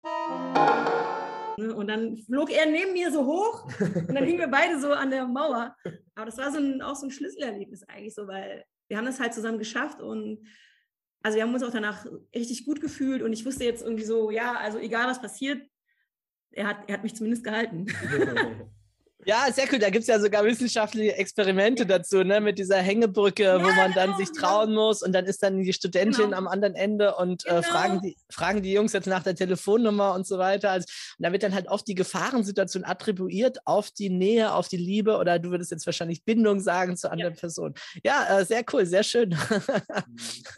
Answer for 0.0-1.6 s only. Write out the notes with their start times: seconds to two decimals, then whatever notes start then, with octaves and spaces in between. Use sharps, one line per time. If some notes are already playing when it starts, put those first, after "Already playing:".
0.05 E4 D#5 A#5
0.29 F3 C4
0.55 D3 D#3 G#3 D4 F4 G#5
0.68 A#3 A4
0.87 F#3